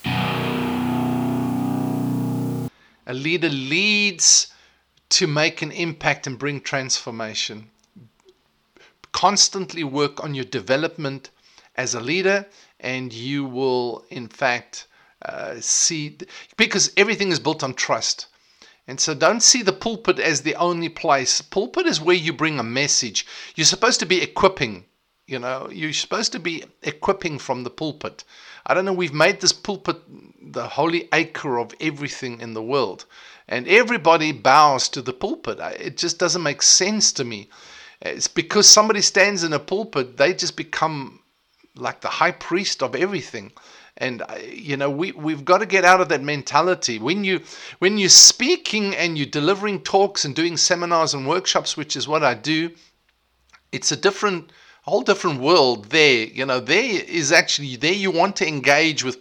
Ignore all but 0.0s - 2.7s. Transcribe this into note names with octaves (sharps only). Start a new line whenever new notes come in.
F#2 B2